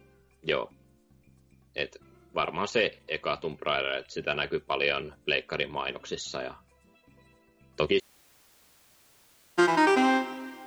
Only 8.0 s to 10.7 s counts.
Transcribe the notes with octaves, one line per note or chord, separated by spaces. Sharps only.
F3
E3
D#4
G4
C4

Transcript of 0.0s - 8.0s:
Joo. Et varmaan se eka Tomb Raider, että sitä näkyy paljon Pleikkarin mainoksissa ja Toki